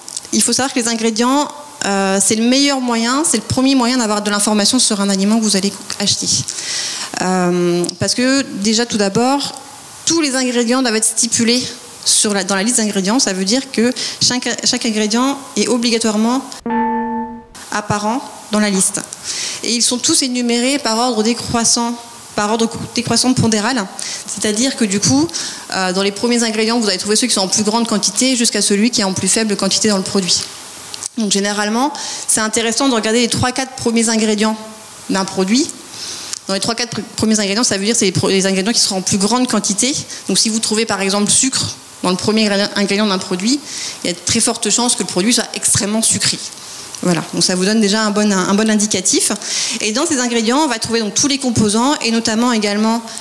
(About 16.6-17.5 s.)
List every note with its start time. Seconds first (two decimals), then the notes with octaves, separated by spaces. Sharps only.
16.66 A#3 A5